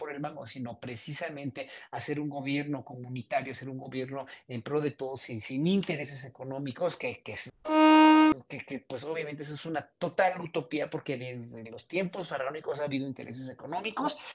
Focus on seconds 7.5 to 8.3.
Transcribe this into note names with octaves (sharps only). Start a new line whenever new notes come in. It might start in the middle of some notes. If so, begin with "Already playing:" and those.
D#4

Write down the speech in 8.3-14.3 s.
que- que, pues obviamente eso es una total utopía, porque desde los tiempos faraónicos ha habido intereses económicos